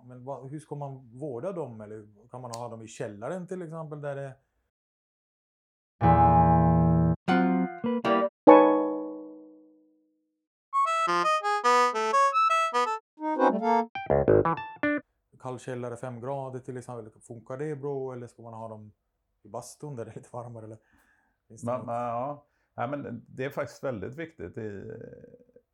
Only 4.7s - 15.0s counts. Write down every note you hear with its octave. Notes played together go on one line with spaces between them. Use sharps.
E2 A#2
F3 F#3 C4 F4 F#5
A#3 B4
G3 A#3 B3 E4
D#4 B4 C#5 G#5 A5 C#6
C#6
E5
F3
D#5
G#4
B3
A3
C#5
E6
E5
B3
A4
D#4
C4 C#4 D#4 F#4 B4 C5
G3 A3
A#3 A4 F5
G5
C#2
G#1
E3
A5
D4